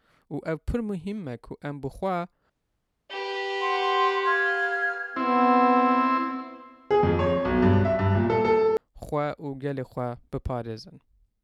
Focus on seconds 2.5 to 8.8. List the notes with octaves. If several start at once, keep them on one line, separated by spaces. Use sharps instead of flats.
G4 B4
F#5 C6
F5 F6 G#6
B3 C4 E4
G#4
F2
C#5
B1
G2
E5
G2
A#2
A4
A4